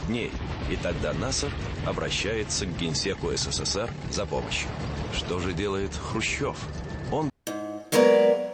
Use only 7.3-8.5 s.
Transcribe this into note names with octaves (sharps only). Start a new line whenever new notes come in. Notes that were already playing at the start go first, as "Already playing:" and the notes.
G#2
F#3 G#3 A#3 B3 A#4 D5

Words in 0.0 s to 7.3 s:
дней. И тогда Насар обращается к генсеку СССР за помощью. Что же делает Хрущев? Он